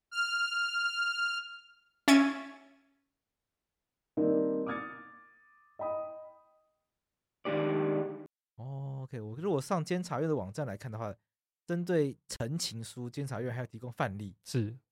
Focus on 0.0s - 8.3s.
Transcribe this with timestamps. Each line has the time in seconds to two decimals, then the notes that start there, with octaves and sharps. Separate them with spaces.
0.11 F6
2.08 C#4 E5 G#6 A6 C#7 D#7
4.17 D#3 G3 A#3 C4 D4 D#4
4.66 D6 D#6 F6 G#6 A6 C#7
5.79 D#5 G5 B5 D#6
7.45 D#3 G#3 D4 G4 D5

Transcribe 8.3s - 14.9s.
哦，OK，我如果上监察院的网站来看的话。针对陈情书，监察院还要提供范例，是，